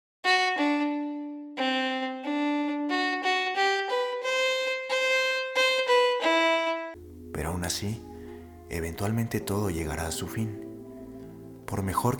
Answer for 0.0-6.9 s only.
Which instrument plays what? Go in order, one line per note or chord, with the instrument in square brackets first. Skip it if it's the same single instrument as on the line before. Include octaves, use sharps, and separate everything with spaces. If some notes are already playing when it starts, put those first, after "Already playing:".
[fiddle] F#4
D4
C4
D4
F#4
F#4
G4
B4
C5
C5
C5
B4
E4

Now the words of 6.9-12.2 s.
Pero aún así, eventualmente todo llegará a su fin. Por mejor